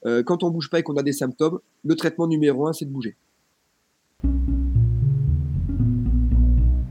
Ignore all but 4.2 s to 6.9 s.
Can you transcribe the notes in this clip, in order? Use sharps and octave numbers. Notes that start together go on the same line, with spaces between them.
B1 C#4
B1 C#4
A#2
C#3
D#2
F1
C#4
A#2 B3
A#1 B3
A#1 B3
B1